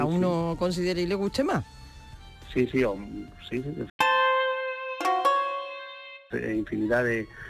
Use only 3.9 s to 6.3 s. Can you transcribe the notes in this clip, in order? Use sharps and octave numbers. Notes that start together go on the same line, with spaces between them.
C5 A5
F4 F#4
C#5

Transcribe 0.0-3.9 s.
Sí, sí. uno considere y le guste más. Sí, sí, o- sí,